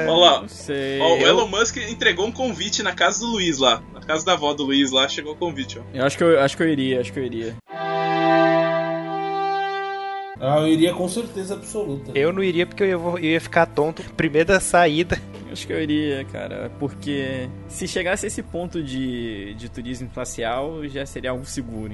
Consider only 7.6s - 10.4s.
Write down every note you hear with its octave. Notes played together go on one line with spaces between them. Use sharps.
E3 E4 G4
G4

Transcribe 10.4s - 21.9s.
Ah, eu iria com certeza absoluta. Eu não iria porque eu ia, eu ia ficar tonto primeiro da saída. Acho que eu iria, cara, porque se chegasse a esse ponto de, de turismo espacial, já seria algo seguro.